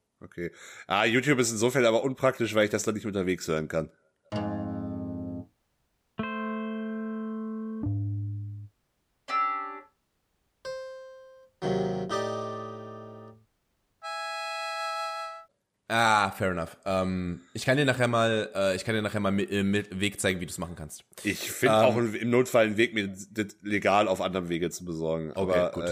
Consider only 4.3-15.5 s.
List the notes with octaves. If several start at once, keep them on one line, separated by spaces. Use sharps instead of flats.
F2 G#2
A3 C5
G#2 D4
C#4 D4 G4 E6
C5
D#2 C3 D#3 F#3
A2 D#4 G4 D5 D#5 D6
E5 G#5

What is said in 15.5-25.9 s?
Ah, fair enough. Ähm, ich kann dir nachher mal, äh, ich kann dir nachher mal mit, äh, mit Weg zeigen, wie du es machen kannst. Ich finde Ähm. auch im Notfall einen Weg, mir das legal auf anderem Wege zu besorgen. Aber gut.